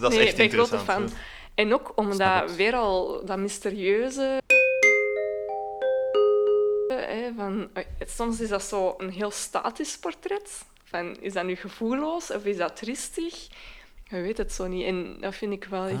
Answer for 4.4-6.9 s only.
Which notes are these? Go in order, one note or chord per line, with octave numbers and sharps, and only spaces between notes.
C5 D#7
G#4 C7
D#5
G5
C5
G#4
G#4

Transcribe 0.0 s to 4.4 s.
Dat is nee, echt ik ben grote interessant. fan. En ook omdat weer al dat mysterieuze,